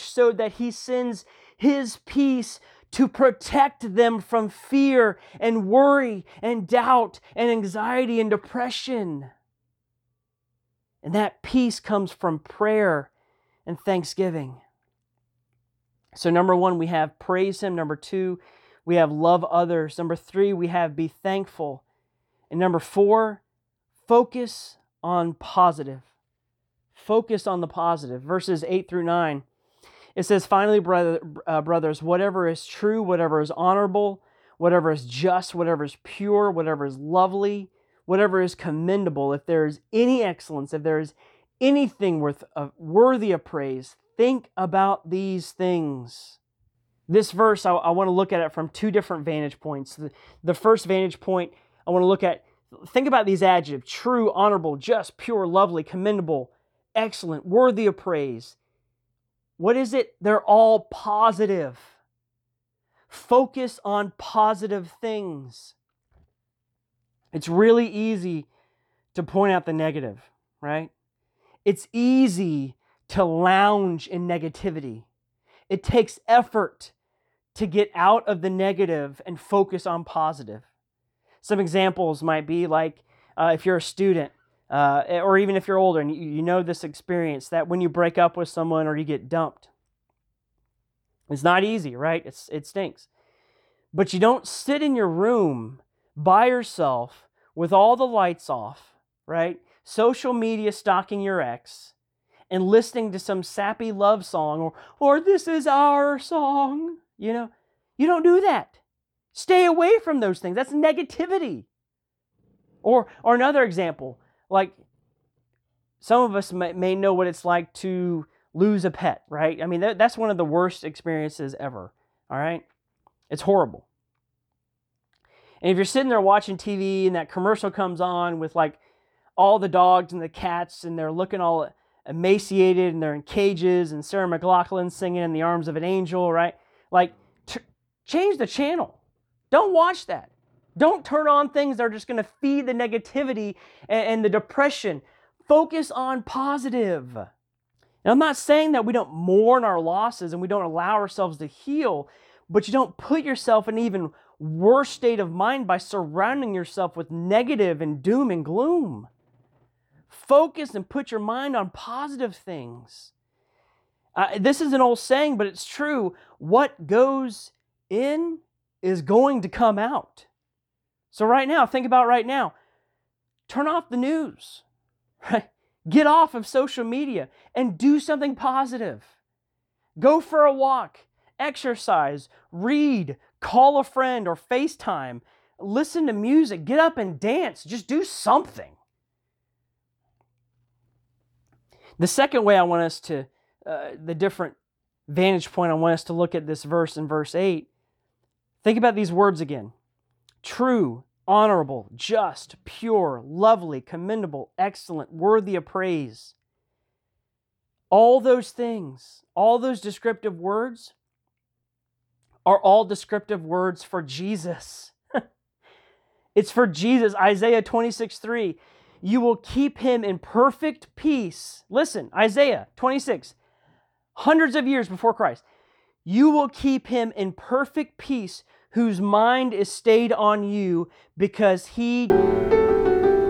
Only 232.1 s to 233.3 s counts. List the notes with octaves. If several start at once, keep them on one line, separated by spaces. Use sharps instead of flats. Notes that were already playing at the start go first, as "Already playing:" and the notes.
Already playing: A2 F#3 A3 F#4 G4
A4
G4
F#4
G4